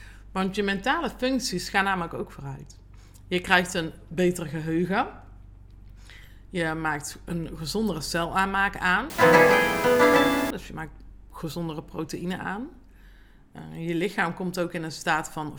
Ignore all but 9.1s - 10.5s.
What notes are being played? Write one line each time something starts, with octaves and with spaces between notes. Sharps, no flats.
D#3 F3 B3 C4 E4 F4
G3 E4 G#4 A4
A3 G#4 G5
B3
D4 E4 F5
C#4 E4 A5